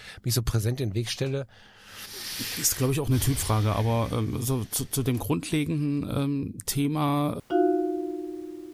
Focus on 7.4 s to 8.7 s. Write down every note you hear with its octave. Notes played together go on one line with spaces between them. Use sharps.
D#4 F4 F#4 F5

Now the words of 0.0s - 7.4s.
mich so präsent in den Weg stelle, ist, glaube ich, auch eine Typfrage, aber ähm, so zu, zu dem grundlegenden ähm, Thema